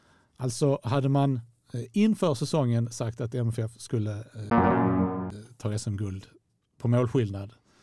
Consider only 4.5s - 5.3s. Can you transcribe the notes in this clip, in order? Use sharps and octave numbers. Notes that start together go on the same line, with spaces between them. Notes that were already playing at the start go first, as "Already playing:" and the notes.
A#2
F#2
A#2
F#2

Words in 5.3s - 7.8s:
ta SM-guld på målskillnad,